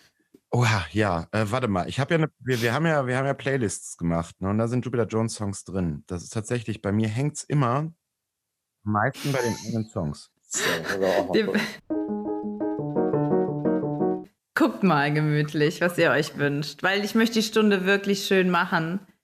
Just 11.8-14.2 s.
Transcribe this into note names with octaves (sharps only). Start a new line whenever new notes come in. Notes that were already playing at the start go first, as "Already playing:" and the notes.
D#4 G#4
G#3
D#4 G#4
G#3
D#4 G#4
D3
F#3 A#3 D#4 F#4
D3
F#3 A#3 D#4 F#4
D3
F#3 A#3 D#4 F#4
D3
F#3 A#3 D#4 F#4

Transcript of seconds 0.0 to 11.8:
Oha, ja, äh, warte mal. Ich habe ja, eine, wir, wir, haben ja, wir haben ja Playlists gemacht ne, und da sind Jupiter Jones Songs drin. Das ist tatsächlich, bei mir hängt es immer am meisten bei den eigenen Songs. Dem,